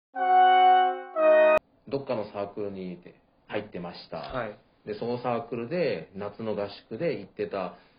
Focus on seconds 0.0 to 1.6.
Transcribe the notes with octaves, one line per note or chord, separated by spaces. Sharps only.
C4 F#4 F#5
A3 D#4 F#4 D#5